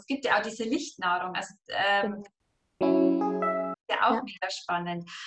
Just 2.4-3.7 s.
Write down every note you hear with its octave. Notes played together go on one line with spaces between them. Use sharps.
F#3 C#4 E4
G#4
E5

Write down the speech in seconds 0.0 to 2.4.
Es gibt ja auch diese Lichtnahrung. Also ähm,